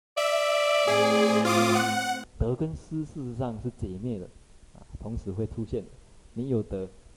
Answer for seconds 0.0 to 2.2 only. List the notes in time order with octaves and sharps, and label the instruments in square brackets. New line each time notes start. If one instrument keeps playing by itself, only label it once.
[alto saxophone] D5 [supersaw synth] E5
[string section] A2 C4 [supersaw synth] G#4
[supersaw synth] F4 D6 D#6
F#5